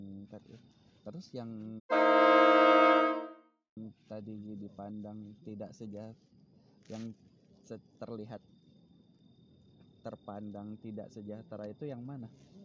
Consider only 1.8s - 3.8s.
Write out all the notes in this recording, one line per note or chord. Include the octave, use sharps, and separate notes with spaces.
A#3 D#4 E4 C5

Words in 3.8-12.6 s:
tadi dipandang tidak sejahtera yang terlihat terpandang tidak sejahtera itu yang mana?